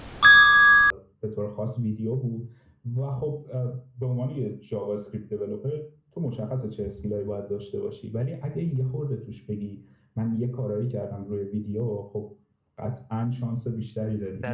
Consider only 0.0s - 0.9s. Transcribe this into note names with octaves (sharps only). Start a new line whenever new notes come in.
D6 D#6 G#6